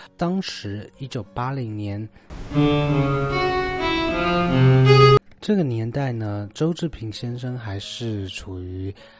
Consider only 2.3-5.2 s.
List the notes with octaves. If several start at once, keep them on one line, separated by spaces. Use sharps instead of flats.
D3
C#3
F#4
E4
F3
C3
G#4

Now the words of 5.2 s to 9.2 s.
这个年代呢，周志平先生还是处于。